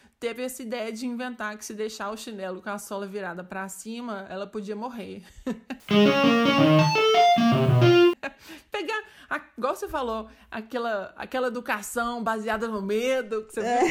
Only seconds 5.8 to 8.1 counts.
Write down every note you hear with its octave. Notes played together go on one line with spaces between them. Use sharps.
G#3
C#4
A#3
C#4
D#3
A5
A4
F5
A#3
C3
B2
F4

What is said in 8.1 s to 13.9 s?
Pegar, a, igual você falou, aquela, aquela educação baseada no medo que você é.